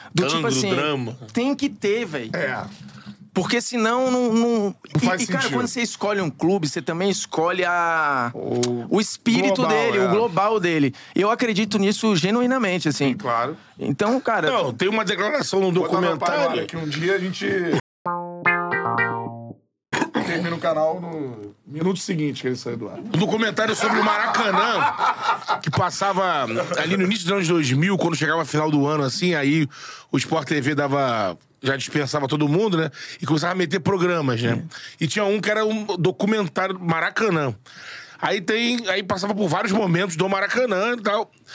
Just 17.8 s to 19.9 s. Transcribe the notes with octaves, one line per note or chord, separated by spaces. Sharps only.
F3
F3 F4 G#4
G4 A#4
A#2
G4 A#4